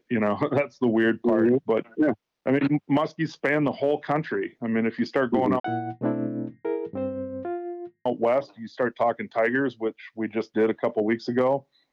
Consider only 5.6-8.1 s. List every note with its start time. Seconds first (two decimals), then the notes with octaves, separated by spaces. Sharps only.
5.64 A#2 E4 F#5
6.01 B2 A3 C4 D4 E4
6.65 E4 G#4 A#4
6.93 G2 C4 C5
7.45 F4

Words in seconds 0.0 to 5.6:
You know, that's the weird part. Mm-hmm. But yeah. I mean, muskies span the whole country. I mean, if you start going mm-hmm.